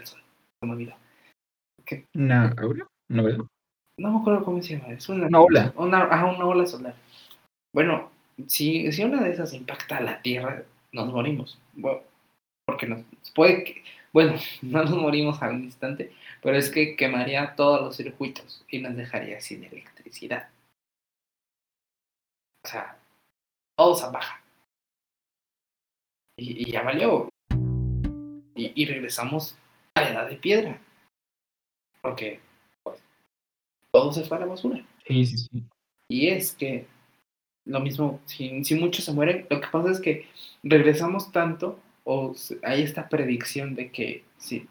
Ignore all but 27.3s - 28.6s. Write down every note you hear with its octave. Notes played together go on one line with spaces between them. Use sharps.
B1
D4